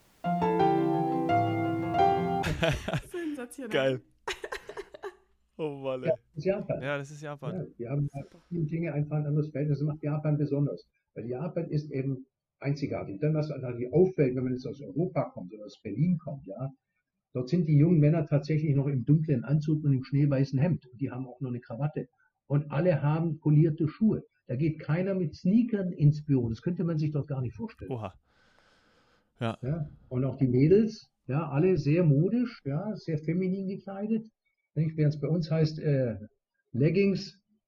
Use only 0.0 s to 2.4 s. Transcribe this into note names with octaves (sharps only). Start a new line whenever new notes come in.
F3 F5
E4 A4 A5
D3 G4 G5
C4
E3
C4
A2 F5
A3
C3
F2
F5
F2 G4 G5
F3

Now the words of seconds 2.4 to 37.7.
Sensationell. Geil. Oh Mann. Ja, das ist Japan. Ja, das ist Japan. Ja, die haben viele Dinge einfach ein anderes Verhältnis. Das macht Japan besonders. Weil Japan ist eben einzigartig. Dann, was natürlich auffällt, wenn man jetzt aus Europa kommt oder aus Berlin kommt, ja, dort sind die jungen Männer tatsächlich noch im dunklen Anzug und im schneeweißen Hemd. Und die haben auch noch eine Krawatte. Und alle haben polierte Schuhe. Da geht keiner mit Sneakern ins Büro. Das könnte man sich dort gar nicht vorstellen. Oha. Ja. ja. Und auch die Mädels, ja, alle sehr modisch, ja, sehr feminin gekleidet. Während es bei uns heißt äh, Leggings,